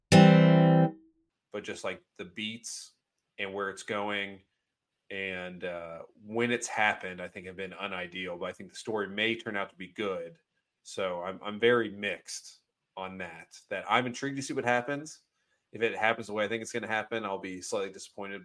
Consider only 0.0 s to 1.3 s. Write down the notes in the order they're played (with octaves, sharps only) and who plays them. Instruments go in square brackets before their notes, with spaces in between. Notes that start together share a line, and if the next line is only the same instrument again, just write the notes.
[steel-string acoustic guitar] E3 G3 C4